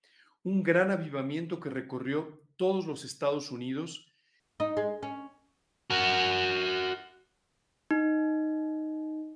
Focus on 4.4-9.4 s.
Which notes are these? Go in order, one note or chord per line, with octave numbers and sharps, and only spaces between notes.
D#4
G#3
C#4
F#4 A#4
D#4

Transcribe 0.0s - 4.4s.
un gran avivamiento que recorrió todos los Estados Unidos